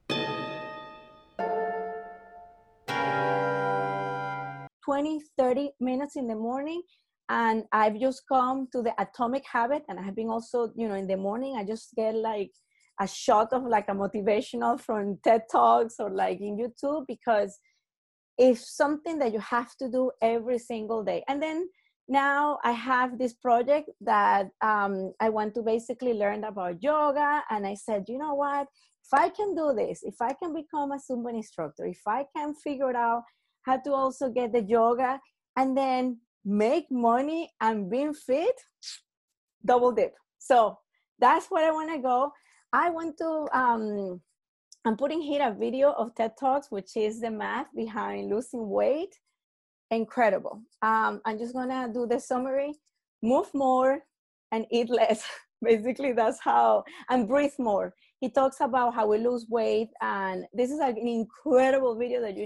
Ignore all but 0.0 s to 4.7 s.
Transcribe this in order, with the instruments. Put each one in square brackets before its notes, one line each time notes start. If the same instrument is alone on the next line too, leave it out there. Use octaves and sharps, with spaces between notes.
[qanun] D#5 A5
[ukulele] A4 F5
[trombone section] G2 [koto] C#3 C#4 A#4 [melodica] B4 F5 G5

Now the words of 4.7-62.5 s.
20 30 minutes in the morning and i've just come to the atomic habit and i've been also you know in the morning i just get like a shot of like a motivational from ted talks or like in youtube because it's something that you have to do every single day and then now i have this project that um, i want to basically learn about yoga and i said you know what? If i can do this if i can become a zumba instructor if i can figure out how to also get the yoga and then make money and being fit, double dip. So that's where I want to go. I want to, um, I'm putting here a video of TED Talks, which is the math behind losing weight. Incredible. Um, I'm just going to do the summary move more and eat less. Basically, that's how, and breathe more. He talks about how we lose weight, and this is an incredible video that you